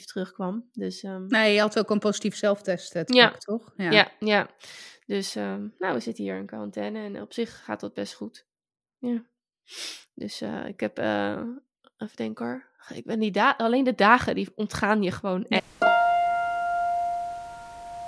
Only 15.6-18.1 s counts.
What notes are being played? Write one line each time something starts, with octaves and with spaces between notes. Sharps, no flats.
F5 A#5